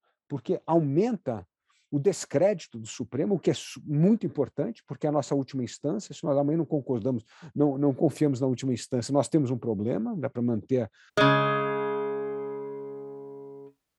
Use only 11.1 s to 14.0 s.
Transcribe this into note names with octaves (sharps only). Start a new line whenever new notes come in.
C#3 G#3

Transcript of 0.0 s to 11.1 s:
porque aumenta o descrédito do Supremo, o que é muito importante, porque é a nossa última instância. Se nós amanhã não concordamos, não, não confiamos na última instância, nós temos um problema né, para manter